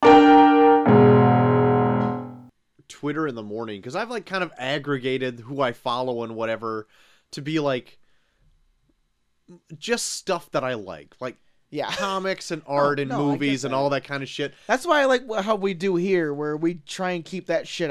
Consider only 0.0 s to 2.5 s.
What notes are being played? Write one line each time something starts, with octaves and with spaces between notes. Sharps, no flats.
D4 A#4 G5
E1 G#2